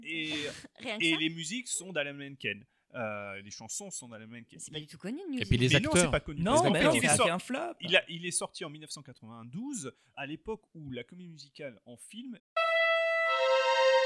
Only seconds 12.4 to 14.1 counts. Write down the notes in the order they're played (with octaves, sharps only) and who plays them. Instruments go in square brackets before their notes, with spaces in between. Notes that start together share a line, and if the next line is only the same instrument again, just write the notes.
[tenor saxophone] E5
[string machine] C5 A#5